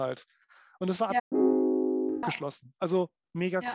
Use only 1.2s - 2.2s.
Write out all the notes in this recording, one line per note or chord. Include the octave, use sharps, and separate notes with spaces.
C4 D#4 F#4 G#4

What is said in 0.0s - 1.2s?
halt. Und es war ja.